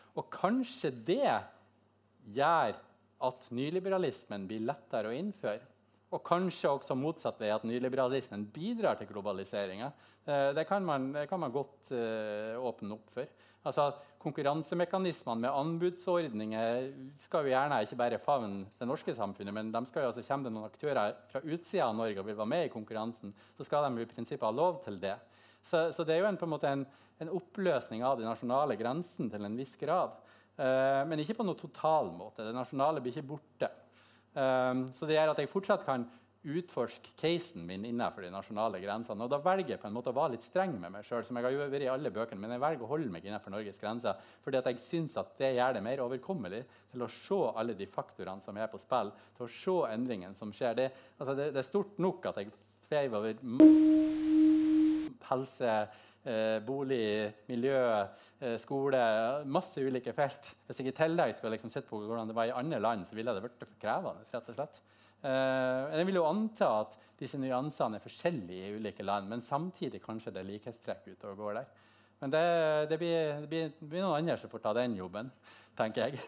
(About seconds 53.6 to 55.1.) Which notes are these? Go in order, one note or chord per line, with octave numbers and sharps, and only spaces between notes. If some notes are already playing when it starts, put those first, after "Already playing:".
Already playing: D#4